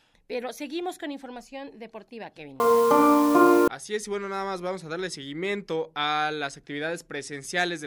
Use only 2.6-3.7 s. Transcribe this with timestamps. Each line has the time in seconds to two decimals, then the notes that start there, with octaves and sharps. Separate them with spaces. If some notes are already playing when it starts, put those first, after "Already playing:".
Already playing: A#3 C6
2.91 D4
3.35 F4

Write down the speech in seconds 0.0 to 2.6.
Pero seguimos con información deportiva, Kevin.